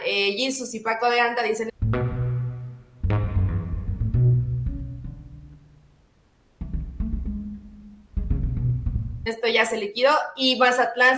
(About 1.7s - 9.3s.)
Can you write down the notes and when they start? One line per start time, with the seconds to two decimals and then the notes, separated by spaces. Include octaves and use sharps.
1.82 A2
1.93 B2
2.11 B2
3.04 F#2
3.10 G#2
3.23 F#2
3.36 F#2
3.48 E2
3.72 E2
3.88 F#2
4.00 A2
4.14 B2
4.66 C#3
5.04 D3
6.61 E3
6.73 D3
7.00 A3
7.13 G#3
7.25 G#3
8.17 G#3
8.30 C#3
8.43 B2
8.57 B2
8.86 B2
8.95 A2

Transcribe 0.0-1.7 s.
eh, Jesus y Paco de Anda, dicen